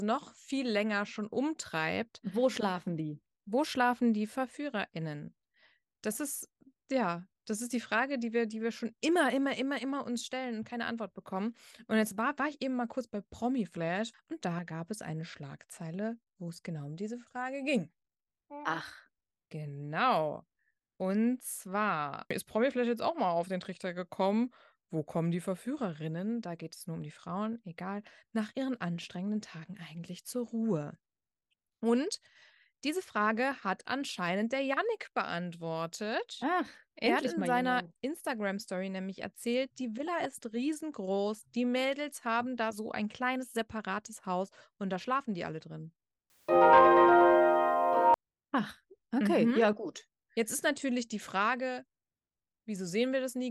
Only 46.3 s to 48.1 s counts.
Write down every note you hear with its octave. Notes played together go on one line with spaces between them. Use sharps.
F3 G#3 C4 D#5
A#4
C5
D#5
D#5
F5
C5
A#3 D#4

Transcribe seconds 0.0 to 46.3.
noch viel länger schon umtreibt. wo schlafen die? Wo schlafen die VerführerInnen? Das ist, ja, das ist die Frage, die wir, die wir schon immer, immer, immer, immer uns stellen und keine Antwort bekommen. Und jetzt war, war ich eben mal kurz bei Promiflash und da gab es eine Schlagzeile, wo es genau um diese Frage ging. Ach, Genau. Und zwar ist Promiflash jetzt auch mal auf den Trichter gekommen. Wo kommen die Verführerinnen? Da geht es nur um die Frauen, egal, nach ihren anstrengenden Tagen eigentlich zur Ruhe. Und diese Frage hat anscheinend der Yannick beantwortet. ach, Er hat in seiner. Instagram-Story nämlich erzählt, die Villa ist riesengroß, die Mädels haben da so ein kleines separates Haus und da schlafen die alle drin.